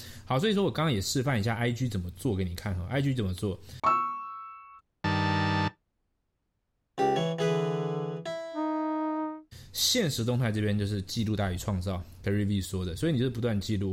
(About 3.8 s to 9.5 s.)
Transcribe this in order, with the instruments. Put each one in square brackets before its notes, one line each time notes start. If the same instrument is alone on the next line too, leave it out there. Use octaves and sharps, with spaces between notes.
[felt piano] C#6 E6
[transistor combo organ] G2 D#3 A5
[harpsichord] C#2 G4
E3 C#5
[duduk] D3 [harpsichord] E3 G#4 B4
[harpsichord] E4
[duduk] D#4